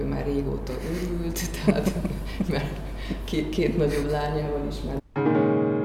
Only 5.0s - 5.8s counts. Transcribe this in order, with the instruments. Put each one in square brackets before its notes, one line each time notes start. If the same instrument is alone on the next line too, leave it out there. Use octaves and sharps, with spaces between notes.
[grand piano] G#2 C#3
A#2 D#3
G#3 C#4